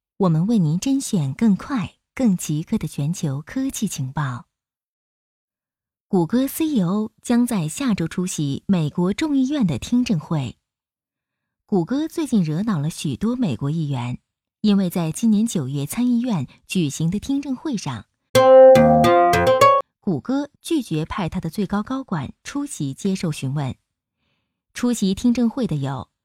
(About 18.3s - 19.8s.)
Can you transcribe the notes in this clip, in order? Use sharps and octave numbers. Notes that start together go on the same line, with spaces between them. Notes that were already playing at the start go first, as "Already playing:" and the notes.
C4
D#2
F3
F2
C4
C#5